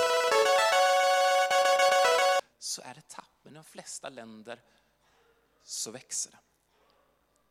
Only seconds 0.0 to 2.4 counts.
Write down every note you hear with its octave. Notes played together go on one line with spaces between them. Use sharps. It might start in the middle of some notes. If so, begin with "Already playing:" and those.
Already playing: B4 E5
A4 C#5
C#5 F#5
E5 A5
C#5 F#5
C#5 F#5
C#5 F#5
C#5 F#5
C#5 F#5
B4 E5
C#5 F#5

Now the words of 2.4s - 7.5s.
så är det tapp, men i de flesta länder så växer det.